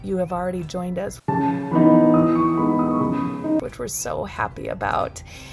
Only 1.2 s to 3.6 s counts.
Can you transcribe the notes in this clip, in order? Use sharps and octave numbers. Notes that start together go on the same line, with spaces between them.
C#3 A5
E3 B3 D#4 B5
E3 D#6
C#6
G#3 B3 D#4 B5
D#6
C#6
C#3 B5
D#4